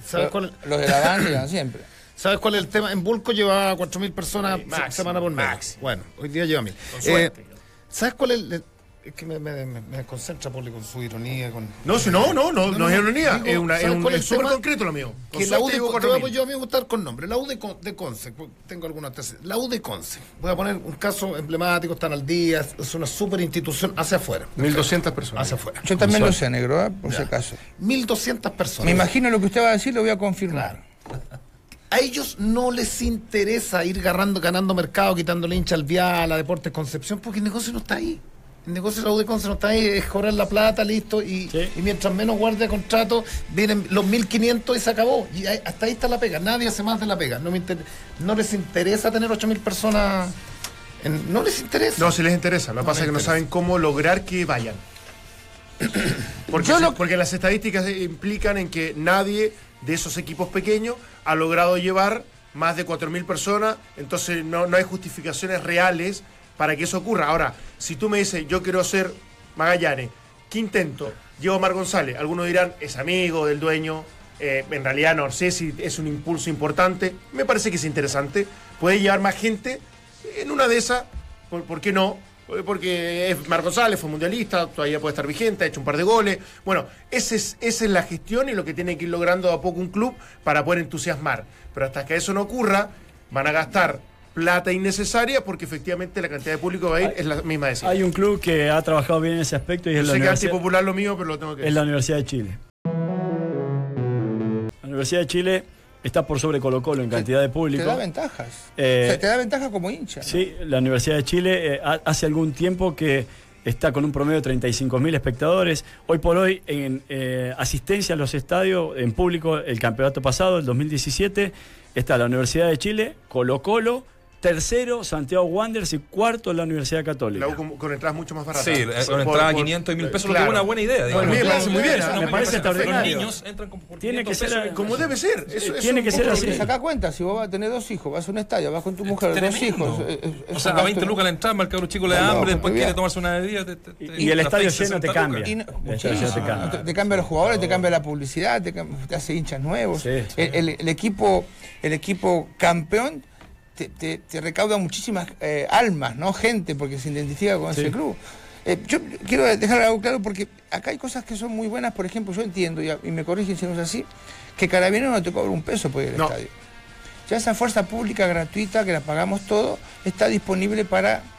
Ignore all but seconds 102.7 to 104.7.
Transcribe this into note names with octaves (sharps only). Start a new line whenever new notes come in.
E3
F#3
E3
C#3
B2
A2
A2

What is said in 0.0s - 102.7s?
¿Sabes Pero cuál es- Los de la banda siempre. ¿Sabes cuál es el tema? En Bulco llevaba 4.000 personas Ay, máximo, se- semana por mes. máximo. Bueno, hoy día lleva 1.000. Con suerte. Eh, ¿Sabes cuál es el...? Es que me, me, me- me desconcentra Poli con su ironía. Con... No, si no, no, no, no, es ironía, digo, es, una, es, ¿sabes un- es súper concreto lo mío. Con Que la U de, voy yo a mí me gustar con nombre. La U de, Con- de Conce. pues, Tengo algunas tesis. La U de Conce. Voy a poner un caso emblemático, están al día, es una super institución hacia afuera. 1.200 personas. Hacia afuera. Yo también lo sé, negro, ¿eh? por si acaso. 1.200 personas. Me imagino lo que usted va a decir, lo voy a confirmar. A ellos no les interesa ir ganando, ganando mercado, quitándole hincha al Vial, a Deportes Concepción, porque el negocio no está ahí. El negocio de la U de Conce no está ahí, es cobrar la plata, listo, y, Sí. y mientras menos guardia de contrato, vienen los 1.500 y se acabó. Y ahí- hasta ahí está la pega, nadie hace más de la pega. No, me inter- no les interesa tener 8.000 personas, en- no les interesa. No, si les interesa. Lo que No pasa es que no saben cómo lograr que vayan. Porque, Yo se- lo- porque las estadísticas implican en que nadie de esos equipos pequeños ha logrado llevar más de 4.000 personas, entonces no, no hay justificaciones reales para que eso ocurra. Ahora, si tú me dices, yo quiero ser Magallanes, ¿qué intento? Llevo a Mar González, algunos dirán, es amigo del dueño, eh, en realidad no sé si es un impulso importante, me parece que es interesante, puede llevar más gente, en una de esas, ¿por, por qué no? Eh, Porque es Mar González, fue mundialista, todavía puede estar vigente, ha hecho un par de goles. Bueno, ese es, esa es la gestión y lo que tiene que ir logrando de a poco un club para poder entusiasmar. Pero hasta que eso no ocurra, van a gastar plata innecesaria porque efectivamente la cantidad de público que va a ir es la misma de siempre. Hay un club que ha trabajado bien en ese aspecto y es Yo la, sé que es Universidad, antipopular lo mío, pero lo tengo que es decir. la Universidad de Chile.